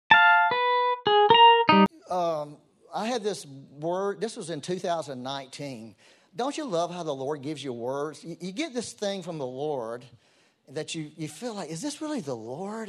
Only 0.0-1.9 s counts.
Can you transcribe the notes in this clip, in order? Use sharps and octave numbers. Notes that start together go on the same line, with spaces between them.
F5 A5
B4
G#4
A#4 A#5
G3 D#4